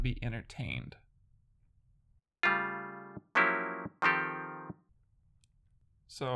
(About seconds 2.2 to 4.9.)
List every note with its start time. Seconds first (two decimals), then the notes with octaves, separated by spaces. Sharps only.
2.43 C#3 G3 A3 F4
3.35 F3 F#3 A#3 C#4 E4 G4
4.02 D#3 F3 C4 G4 A4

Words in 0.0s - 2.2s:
be entertained.